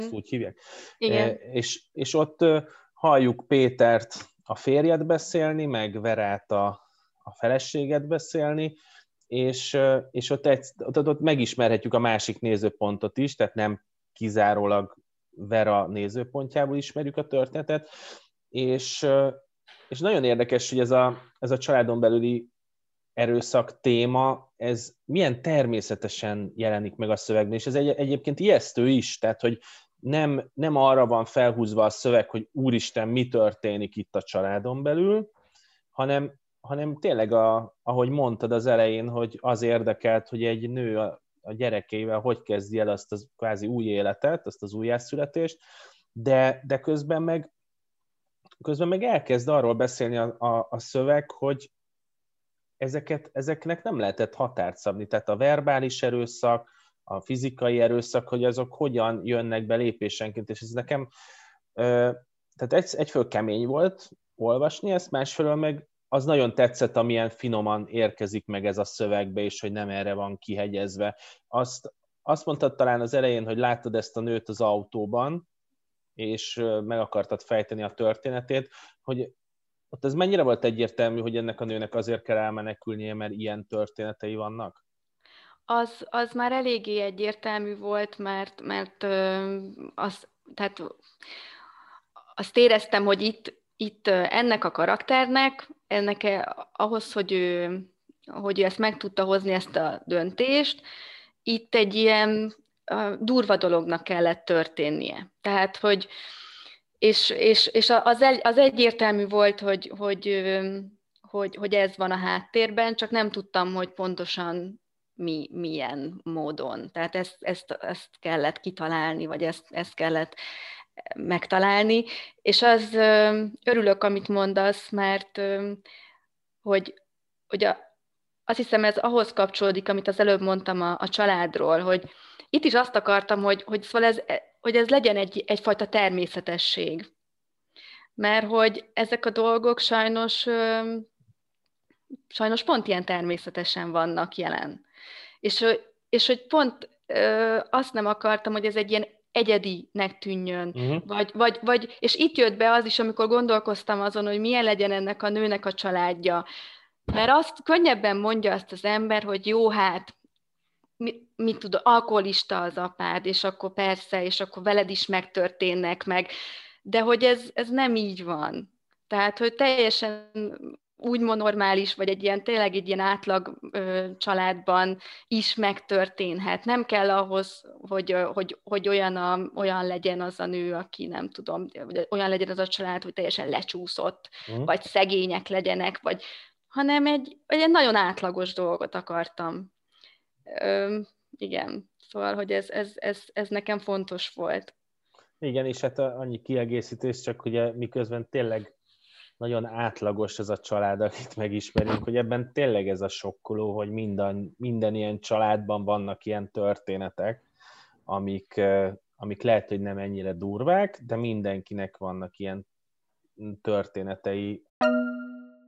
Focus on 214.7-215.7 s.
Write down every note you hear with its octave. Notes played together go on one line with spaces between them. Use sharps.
B3 D#5 F6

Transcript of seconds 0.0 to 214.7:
Ezt úgy hívják. Igen. E, és, és ott halljuk Pétert a férjet beszélni, meg Verát a, a feleséget beszélni, és, és ott, egy, ott, ott megismerhetjük a másik nézőpontot is, tehát nem kizárólag Vera nézőpontjából ismerjük a történetet, és, és nagyon érdekes, hogy ez a, ez a családon belüli erőszak téma, ez milyen természetesen jelenik meg a szövegben, és ez egy, egyébként ijesztő is, tehát hogy nem, nem arra van felhúzva a szöveg, hogy úristen, mi történik itt a családon belül, hanem, hanem tényleg, a, ahogy mondtad az elején, hogy az érdekelt, hogy egy nő a gyerekeivel hogy kezdi el azt az kvázi új életet, azt az újjászületést, de, de közben meg közben meg elkezd arról beszélni a, a, a szöveg, hogy ezeket, ezeknek nem lehetett határt szabni. Tehát a verbális erőszak, a fizikai erőszak, hogy azok hogyan jönnek be lépésenként, és ez nekem tehát egy, egyföl kemény volt olvasni ezt, másfelől meg az nagyon tetszett, amilyen finoman érkezik meg ez a szövegbe, és hogy nem erre van kihegyezve. Azt, azt mondtad talán az elején, hogy láttad ezt a nőt az autóban, és meg akartad fejteni a történetét, hogy ott ez mennyire volt egyértelmű, hogy ennek a nőnek azért kell elmenekülnie, mert ilyen történetei vannak? Az, az már eléggé egyértelmű volt, mert, mert az, tehát azt éreztem, hogy itt, itt ennek a karakternek, ennek e, ahhoz, hogy ő, hogy ő ezt meg tudta hozni, ezt a döntést, itt egy ilyen durva dolognak kellett történnie. Tehát, hogy és, és, és az, egy, az egyértelmű volt, hogy, hogy, hogy, hogy ez van a háttérben, csak nem tudtam, hogy pontosan mi, milyen módon. Tehát ezt, ezt, ezt kellett kitalálni, vagy ezt, ezt kellett megtalálni, és az örülök, amit mondasz, mert hogy, hogy a, azt hiszem ez ahhoz kapcsolódik, amit az előbb mondtam a, a családról, hogy itt is azt akartam, hogy, hogy, szóval ez, hogy ez legyen egy, egyfajta természetesség. Mert hogy ezek a dolgok sajnos, sajnos pont ilyen természetesen vannak jelen. És, és hogy pont azt nem akartam, hogy ez egy ilyen egyedinek tűnjön. Uh-huh. Vagy, vagy, vagy, és itt jött be az is, amikor gondolkoztam azon, hogy milyen legyen ennek a nőnek a családja. Mert azt könnyebben mondja azt az ember, hogy jó, hát mit, mit tud, alkoholista az apád, és akkor persze, és akkor veled is megtörténnek meg, de hogy ez, ez nem így van. Tehát, hogy teljesen úgy normális, vagy egy ilyen tényleg egy ilyen átlag ö, családban is megtörténhet. Nem kell ahhoz, hogy, hogy, hogy olyan, a, olyan legyen az a nő, aki nem tudom, vagy olyan legyen az a család, hogy teljesen lecsúszott, uh-huh. vagy szegények legyenek, vagy hanem egy, egy nagyon átlagos dolgot akartam. Ö, igen. Szóval, hogy ez, ez, ez, ez nekem fontos volt. Igen, és hát annyi kiegészítés, csak ugye miközben tényleg nagyon átlagos ez a család, akit megismerünk, hogy ebben tényleg ez a sokkoló, hogy minden, minden ilyen családban vannak ilyen történetek, amik, amik lehet, hogy nem ennyire durvák, de mindenkinek vannak ilyen történetei,